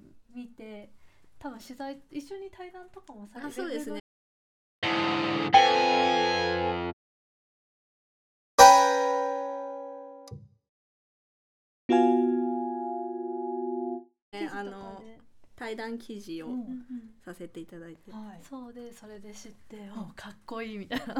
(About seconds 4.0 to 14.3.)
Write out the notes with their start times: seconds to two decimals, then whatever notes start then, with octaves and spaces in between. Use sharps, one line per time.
4.83 G#2 D3 E4 D#6
5.54 F2 A4 B4 C5 G5 G#5
8.59 C#4 B4 G5 A#5
11.89 B3 F4 F#4 F5 G#5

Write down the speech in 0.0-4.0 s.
見て多分取材一緒に対談とかもされてあそうですね。